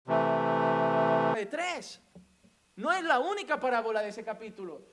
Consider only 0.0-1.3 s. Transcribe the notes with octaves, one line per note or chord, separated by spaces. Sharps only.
C3 E3 A3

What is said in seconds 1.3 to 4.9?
de tres. No es la única parábola de ese capítulo.